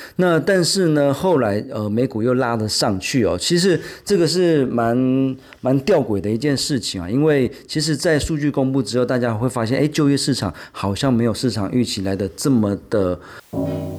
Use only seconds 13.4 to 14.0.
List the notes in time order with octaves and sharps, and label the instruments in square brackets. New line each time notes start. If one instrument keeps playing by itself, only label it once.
[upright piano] G#1 F#2 D#3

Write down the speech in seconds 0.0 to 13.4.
那但是呢，后来呃美股又拉了上去哦。其实这个是蛮蛮吊诡的一件事情啊，因为其实，在数据公布之后，大家会发现，哎，就业市场好像没有市场预期来的这么的